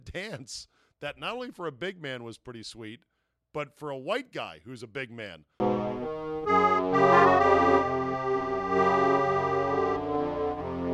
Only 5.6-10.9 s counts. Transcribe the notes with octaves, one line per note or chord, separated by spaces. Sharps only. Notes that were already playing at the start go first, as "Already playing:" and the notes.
Already playing: G#2 B2
D#3
F#2 G#4
C#3 G4
F4
F#4
F2 G4
C3
F#2
C#3
F#2
D3
F2
C3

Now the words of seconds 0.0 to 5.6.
dance that not only for a big man was pretty sweet, but for a white guy who's a big man,